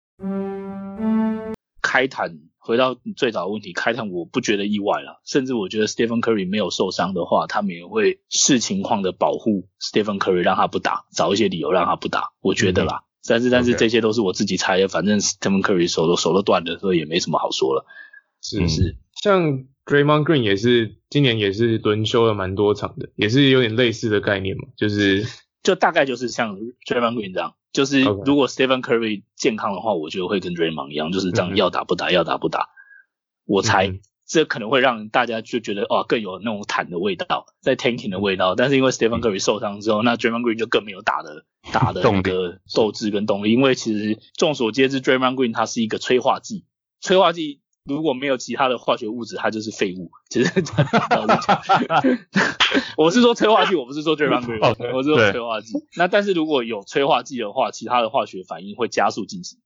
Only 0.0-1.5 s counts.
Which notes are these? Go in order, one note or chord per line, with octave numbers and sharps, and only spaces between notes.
G3
A3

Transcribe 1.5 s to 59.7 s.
开坦回到最早的问题，开坦我不觉得意外了，甚至我觉得 Stephen Curry 没有受伤的话，他们也会视情况的保护 Stephen Curry，让他不打，找一些理由让他不打，我觉得啦。但是但是这些都是我自己猜的，反正 Stephen Curry 手都手都断了，所以也没什么好说了。是是，像 Draymond Green 也是今年也是轮休了蛮多场的，也是有点类似的概念嘛，就是 就大概就是像 Draymond Green 这样，就是如果 Stephen Curry 健康的话，我觉得会跟 Draymond 一样，就是这嗯样要打不打，要打不打。我猜嗯这可能会让大家就觉得哦更有那种坦的味道，在 tanking 的味道。但是因为 Stephen Curry 受伤之后，那 Draymond Green 就更没有打的打的那个斗志跟动力，因为其实众所皆知，Draymond Green 它是一个催化剂，催化剂。如果没有其他的化学物质，它就是废物。其实 我是说催化剂，我不是说 Draymond Green，哦我是说催化剂。那但是如果有催化剂的话，其他的化学反应会加速进行。